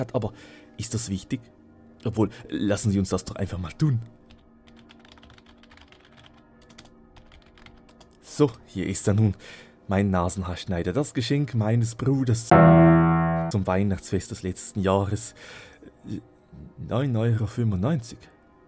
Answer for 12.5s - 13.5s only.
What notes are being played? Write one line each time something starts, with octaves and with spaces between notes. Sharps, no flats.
E2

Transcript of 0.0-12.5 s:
hat, aber ist das wichtig? Obwohl, lassen Sie uns das doch einfach mal tun. So, hier ist er nun, mein Nasenhaarschneider, das Geschenk meines Bruders